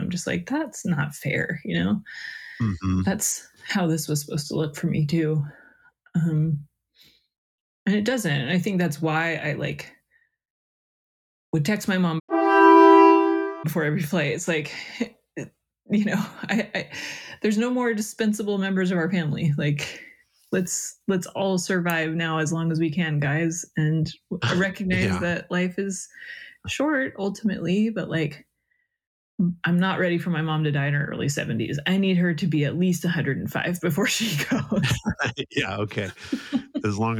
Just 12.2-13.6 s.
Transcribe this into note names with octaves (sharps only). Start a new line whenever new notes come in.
E4 G4